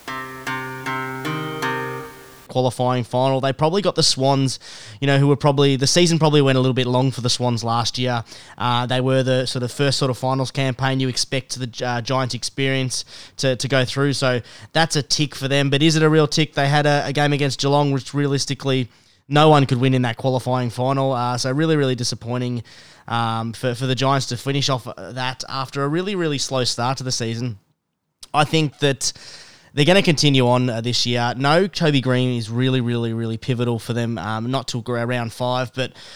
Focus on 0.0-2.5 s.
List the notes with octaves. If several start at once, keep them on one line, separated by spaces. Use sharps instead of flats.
C3
C3
C3
D#3
C3